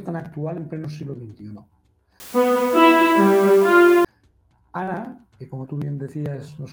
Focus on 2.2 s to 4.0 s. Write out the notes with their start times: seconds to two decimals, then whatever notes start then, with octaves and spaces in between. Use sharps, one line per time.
2.33 B3
2.73 E4
3.16 G3
3.63 F4